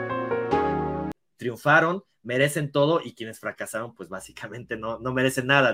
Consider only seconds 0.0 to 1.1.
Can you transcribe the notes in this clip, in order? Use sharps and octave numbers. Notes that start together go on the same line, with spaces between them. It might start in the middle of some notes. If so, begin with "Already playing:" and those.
Already playing: A#2 C4 F#4 C#5
C5
A#4
D#2 D#3 F#3 C#4 G#4